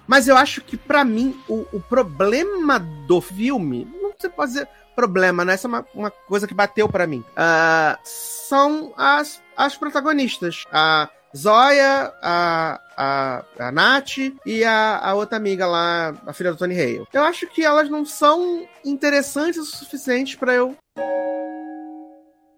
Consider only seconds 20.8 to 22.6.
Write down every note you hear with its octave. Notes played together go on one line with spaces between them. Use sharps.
D#4 C#5 F#5 G5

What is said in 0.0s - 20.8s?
Mas eu acho que, pra mim, o, o problema do filme. Não sei dizer problema, né? Essa é uma, uma coisa que bateu pra mim. Ah, são as, as protagonistas. A Zóia, a, a, a Nath e a, a outra amiga lá, a filha do Tony Hale. Eu acho que elas não são interessantes o suficiente pra eu.